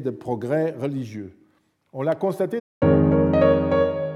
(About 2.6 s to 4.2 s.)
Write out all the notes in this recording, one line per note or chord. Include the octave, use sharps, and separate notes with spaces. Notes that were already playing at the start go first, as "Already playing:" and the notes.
F2 D#3 G#3 A#4 C#5
A#4 C#5
D#5
A#4 C#5
A#4 C#5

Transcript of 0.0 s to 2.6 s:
de progrès religieux. On l'a constaté